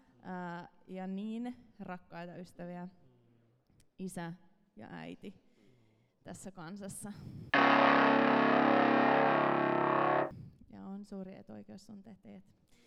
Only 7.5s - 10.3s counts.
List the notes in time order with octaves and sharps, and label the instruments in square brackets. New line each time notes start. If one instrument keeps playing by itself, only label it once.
[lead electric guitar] G#2 C#3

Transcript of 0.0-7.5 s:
Ää, ja niin, rakkaita ystäviä, isä ja äiti tässä kansassa.